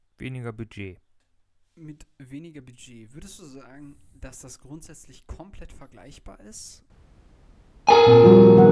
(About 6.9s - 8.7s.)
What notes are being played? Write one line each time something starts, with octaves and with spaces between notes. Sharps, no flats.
G#4 A#4 G#5
A#2 C4
F3 G3 F#4
D#3 B3 F#5